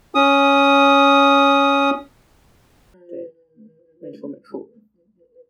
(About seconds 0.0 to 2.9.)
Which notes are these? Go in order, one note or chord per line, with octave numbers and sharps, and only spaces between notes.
C#4 D#6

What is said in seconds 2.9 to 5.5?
对没错没错嗯。嗯嗯嗯